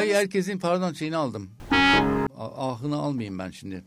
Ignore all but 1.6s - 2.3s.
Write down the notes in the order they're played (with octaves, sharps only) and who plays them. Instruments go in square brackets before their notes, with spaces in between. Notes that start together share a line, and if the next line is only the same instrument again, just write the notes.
[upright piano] F#2 [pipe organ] C#4
[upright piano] C#3 G#3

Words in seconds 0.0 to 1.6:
Ay herkesin pardon şeyini aldım.